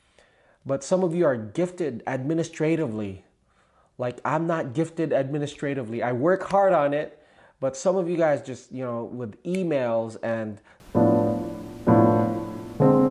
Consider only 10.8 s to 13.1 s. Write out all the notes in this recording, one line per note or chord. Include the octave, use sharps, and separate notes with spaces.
A2 F3 B3 D4
A2 F3 B3 D4
D3 G#3 C4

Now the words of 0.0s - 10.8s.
But some of you are gifted administratively. Like, I'm not gifted administratively. I work hard on it, but some of you guys just, you know, with emails and